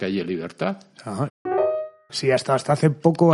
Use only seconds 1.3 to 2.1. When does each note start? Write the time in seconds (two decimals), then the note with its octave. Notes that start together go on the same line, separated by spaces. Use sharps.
1.45 F#4
1.51 G4
1.58 D#5